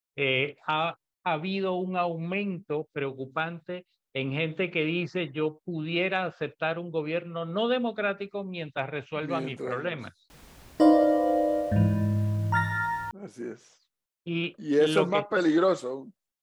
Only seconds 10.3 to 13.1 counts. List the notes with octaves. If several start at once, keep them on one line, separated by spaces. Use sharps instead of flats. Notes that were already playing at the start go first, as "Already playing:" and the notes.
D#4 B4 C5 D5 F5
G#2 E3
A#5 F6 A6 A#6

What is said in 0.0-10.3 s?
Eh, habido un aumento preocupante en gente que dice yo pudiera aceptar un gobierno no democrático mientras resuelva mis problemas.